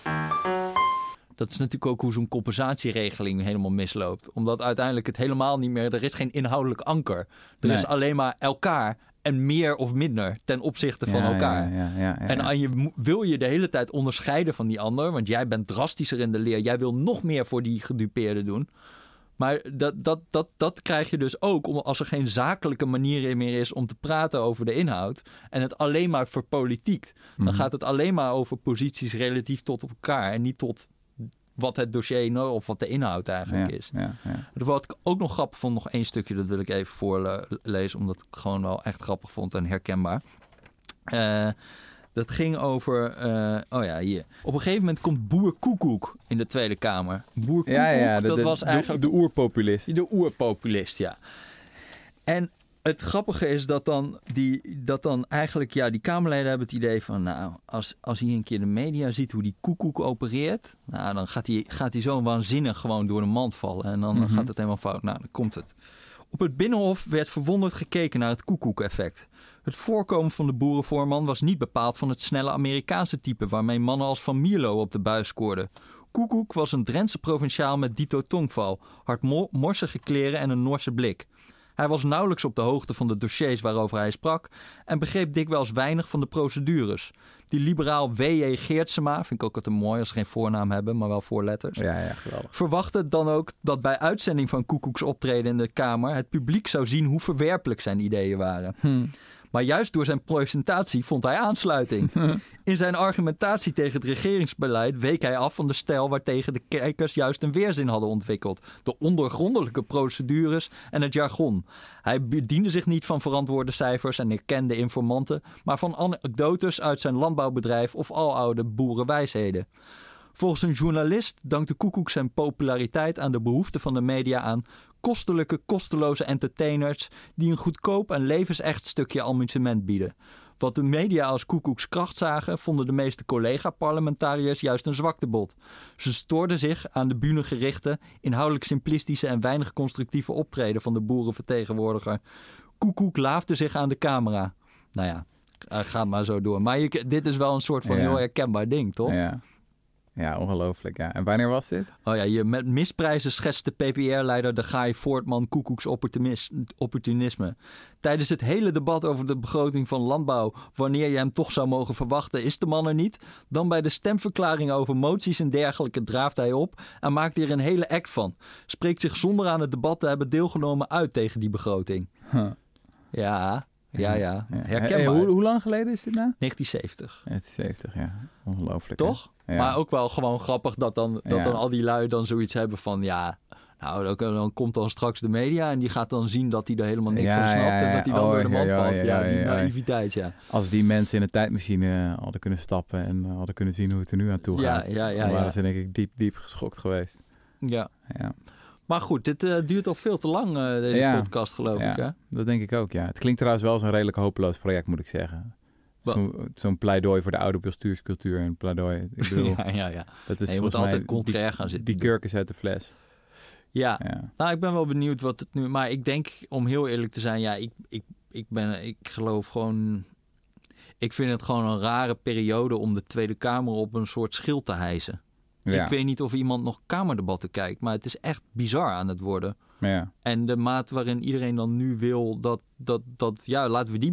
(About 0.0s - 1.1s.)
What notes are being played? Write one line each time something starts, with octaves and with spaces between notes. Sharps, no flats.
D#2
D6
F#3
C6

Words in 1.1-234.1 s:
Dat is natuurlijk ook hoe zo'n compensatieregeling helemaal misloopt. Omdat uiteindelijk het helemaal niet meer. Er is geen inhoudelijk anker. Er Nee. is alleen maar elkaar en meer of minder ten opzichte van Ja, elkaar. Ja, ja, En aan je, wil je de hele tijd onderscheiden van die ander, want jij bent drastischer in de leer. Jij wil nog meer voor die gedupeerde doen. Maar dat, dat, dat, dat krijg je dus ook om, als er geen zakelijke manier meer is om te praten over de inhoud. En het alleen maar verpolitiekt. Dan Mhm. gaat het alleen maar over posities relatief tot elkaar. En niet tot wat het dossier nou, of wat de inhoud eigenlijk ja, is. Ja, ja. Wat ik ook nog grappig vond, nog één stukje, dat wil ik even voorlezen, omdat ik het gewoon wel echt grappig vond en herkenbaar. Eh, dat ging over, eh, oh ja, hier. Op een gegeven moment komt Boer Koekoek in de Tweede Kamer. Boer Koekoek, ja, ja, de, dat de- was de- eigenlijk de, oerpopulist. de oerpopulist, ja. En het grappige is dat dan, die, dat dan eigenlijk, ja, die Kamerleden hebben het idee van, nou, als, als hij een keer de media ziet hoe die koekoek opereert, nou, dan gaat hij, gaat hij zo waanzinnig gewoon door de mand vallen. En dan Mhm. gaat het helemaal fout. Nou, dan komt het. Op het Binnenhof werd verwonderd gekeken naar het koekoek-effect. Het voorkomen van de boerenvoorman was niet bepaald van het snelle Amerikaanse type waarmee mannen als Van Mierlo op de buis scoorden. Koekoek was een Drentse provinciaal met dito tongval, hard morsige kleren en een Noorse blik. Hij was nauwelijks op de hoogte van de dossiers waarover hij sprak en begreep dikwijls weinig van de procedures. Die liberaal W.J. Geertsema, vind ik ook altijd mooi als ze geen voornaam hebben, maar wel voorletters Ja, ja, geweldig. verwachtte dan ook dat bij uitzending van Koekoeks optreden in de Kamer het publiek zou zien hoe verwerpelijk zijn ideeën waren. Hm. Maar juist door zijn presentatie vond hij aansluiting. In zijn argumentatie tegen het regeringsbeleid week hij af van de stijl waartegen de kijkers juist een weerzin hadden ontwikkeld. De ondergrondelijke procedures en het jargon. Hij bediende zich niet van verantwoorde cijfers en erkende informanten, maar van anekdotes uit zijn landbouwbedrijf of aloude boerenwijsheden. Volgens een journalist dankt de Koekoek zijn populariteit aan de behoefte van de media aan kostelijke, kosteloze entertainers die een goedkoop en levensecht stukje amusement bieden. Wat de media als Koekoeks kracht zagen, vonden de meeste collega-parlementariërs juist een zwaktebod. Ze stoorden zich aan de bühnegerichte, inhoudelijk simplistische en weinig constructieve optreden van de boerenvertegenwoordiger. Koekoek laafde zich aan de camera. Nou ja, gaat maar zo door. Maar je, dit is wel een soort van Ja. heel herkenbaar ding, toch? Ja. Ja, ongelooflijk. Ja. En wanneer was dit? Oh ja, je met misprijzen schetst de PPR-leider de Gaai Voortman Koekoeks opportunis- opportunisme. Tijdens het hele debat over de begroting van landbouw, wanneer je hem toch zou mogen verwachten, is de man er niet. Dan bij de stemverklaring over moties en dergelijke draaft hij op en maakt hier een hele act van. Spreekt zich zonder aan het debat te hebben deelgenomen uit tegen die begroting. Huh. Ja, ja, ja. Herkenbaar. Hey, hoe, hoe lang geleden is dit nou? 1970. Ja, het is 70, ja. Ongelooflijk. hè? Ja. Maar ook wel gewoon grappig dat dan, dat Ja. dan al die lui dan zoiets hebben van ja. Nou, dan, dan komt dan straks de media en die gaat dan zien dat hij er helemaal niks Ja, van snapt. En dat hij dan Oh, door de mand ja, ja, valt. Ja, die naïviteit, ja. Als die mensen in een tijdmachine hadden kunnen stappen en eh, hadden kunnen zien hoe het er nu aan toe Ja, gaat, ja, ja, dan waren ze denk ik diep, diep geschokt geweest. ja. Ja, Maar goed, dit eh, duurt al veel te lang, eh, deze podcast, geloof ik. Hè? dat denk ik ook, ja. Het klinkt trouwens wel als een redelijk hopeloos project, moet ik zeggen. Zo'n zo'n pleidooi voor de oude bestuurscultuur en pleidooi. Ik bedoel, Ja, ja, ja. dat is En je moet altijd contrair gaan zitten. die kurk is uit de fles. Ja. Ja. nou, ik ben wel benieuwd wat het nu... Maar ik denk, om heel eerlijk te zijn, ja, ik, ik, ik, ben, ik geloof gewoon... Ik vind het gewoon een rare periode om de Tweede Kamer op een soort schild te hijsen. Ja. Ik weet niet of iemand nog kamerdebatten kijkt, maar het is echt bizar aan het worden. Ja. En de maat waarin iedereen dan nu wil dat, dat, dat ja, laten we die